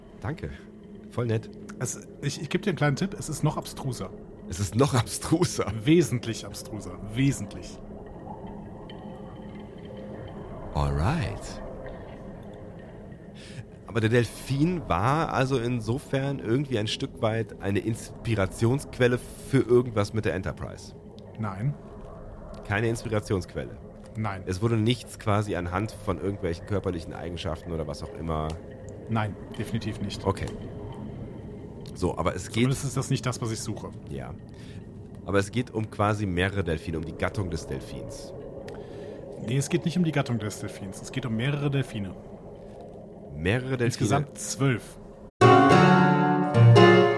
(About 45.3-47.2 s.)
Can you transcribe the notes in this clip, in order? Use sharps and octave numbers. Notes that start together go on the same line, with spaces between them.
C#3 C4 F#4
D3 F3 F#3
A#2
F#3 F4 G#4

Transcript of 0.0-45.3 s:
Danke. Voll nett. Es, ich ich gebe dir einen kleinen Tipp. Es ist noch abstruser. Es ist noch abstruser. Wesentlich abstruser. Wesentlich. Alright. Aber der Delfin war also insofern irgendwie ein Stück weit eine Inspirationsquelle für irgendwas mit der Enterprise. Nein. Keine Inspirationsquelle. Nein. Es wurde nichts quasi anhand von irgendwelchen körperlichen Eigenschaften oder was auch immer Nein, definitiv nicht. Okay. So, aber es geht. Zumindest ist das nicht das, was ich suche. Ja. Aber es geht um quasi mehrere Delfine, um die Gattung des Delfins. Nee, es geht nicht um die Gattung des Delfins. Es geht um mehrere Delfine. Mehrere Delfine? Insgesamt zwölf.